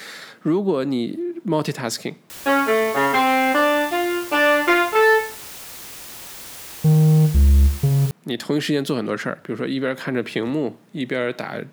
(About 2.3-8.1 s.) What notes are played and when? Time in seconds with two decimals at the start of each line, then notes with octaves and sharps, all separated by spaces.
2.46 C#4
2.67 A3
2.95 C#3
3.13 C4
3.54 D4
3.91 F4
4.32 D4
4.67 F4
4.93 A4
6.84 D#3
7.34 C#2
7.83 C#3